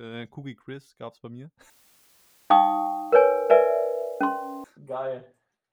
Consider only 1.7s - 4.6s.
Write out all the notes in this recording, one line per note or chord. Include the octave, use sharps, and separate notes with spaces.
D#4 F5 G5 C#6 D#6
A#4 B4 C#5 G#5
A#4 B4 D5 E5 G#5
C#4 C6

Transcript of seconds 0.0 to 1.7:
Äh, Cookie Chris gab es bei mir.